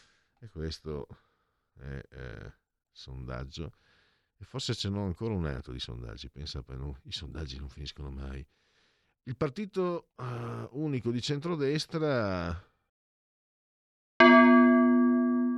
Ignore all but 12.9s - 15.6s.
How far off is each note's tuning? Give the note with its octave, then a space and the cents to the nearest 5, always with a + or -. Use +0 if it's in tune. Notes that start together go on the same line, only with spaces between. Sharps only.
B3 +0 F4 +0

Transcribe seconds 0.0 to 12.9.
E questo eh, sondaggio. E forse ce n'ho ancora un altro di sondaggi, pensa per noi, i sondaggi non finiscono mai. Il partito uh, unico di centrodestra...